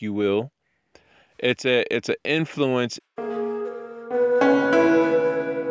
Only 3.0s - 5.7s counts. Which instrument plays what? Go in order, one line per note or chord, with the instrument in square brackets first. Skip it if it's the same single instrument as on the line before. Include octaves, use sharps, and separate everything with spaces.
[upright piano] A#3 [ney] G#4
[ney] B4
A#4
[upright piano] B3 [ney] B4
[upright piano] C#4
E4